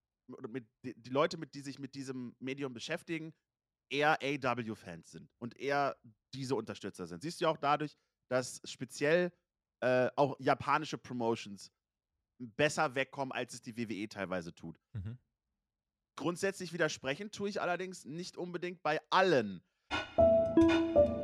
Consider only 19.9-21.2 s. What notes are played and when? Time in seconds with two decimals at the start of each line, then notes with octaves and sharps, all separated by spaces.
20.18 E5
20.57 E4
20.96 D5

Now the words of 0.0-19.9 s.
mit, die, Leute, mit, die sich mit diesem Medium beschäftigen, eher AW-Fans sind und eher diese Unterstützer sind. Siehst du ja auch dadurch, dass speziell äh, auch japanische Promotions besser wegkommen, als es die WWE teilweise tut. Mhm. Grundsätzlich widersprechen tue ich allerdings nicht unbedingt bei allen,